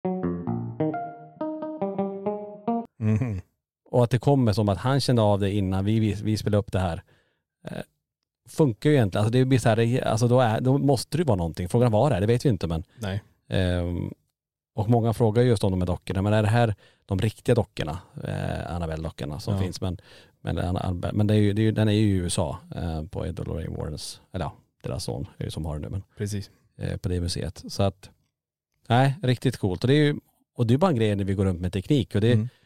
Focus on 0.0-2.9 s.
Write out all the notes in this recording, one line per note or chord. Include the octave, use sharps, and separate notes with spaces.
F#3
F2
A#1
D#3
F5
D#4
D#4
G3
G3
G#3
A#3